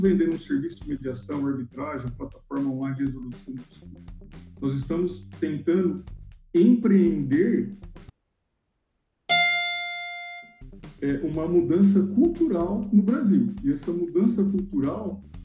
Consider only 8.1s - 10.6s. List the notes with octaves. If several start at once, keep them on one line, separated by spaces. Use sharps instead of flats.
F5